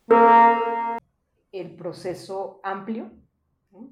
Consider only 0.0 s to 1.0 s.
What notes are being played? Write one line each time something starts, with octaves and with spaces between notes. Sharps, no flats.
A#3 A#4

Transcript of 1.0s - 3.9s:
el proceso amplio, ¿no?